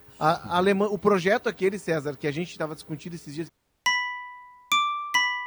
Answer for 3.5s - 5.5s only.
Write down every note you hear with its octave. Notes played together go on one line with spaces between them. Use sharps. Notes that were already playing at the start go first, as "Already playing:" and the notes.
B5 B6
D6 D7
B5 B6